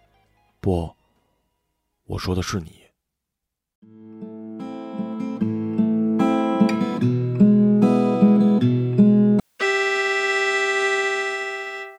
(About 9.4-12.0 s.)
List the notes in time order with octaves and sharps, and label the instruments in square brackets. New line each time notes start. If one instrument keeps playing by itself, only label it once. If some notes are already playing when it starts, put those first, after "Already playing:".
[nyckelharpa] G4 E5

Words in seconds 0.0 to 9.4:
不，我说的是你。